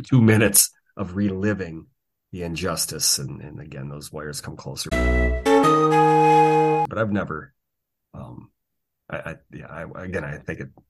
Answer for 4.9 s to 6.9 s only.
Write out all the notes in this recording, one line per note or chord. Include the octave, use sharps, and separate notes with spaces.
B1 E5
C#4 A4
D#3 D#6
G#5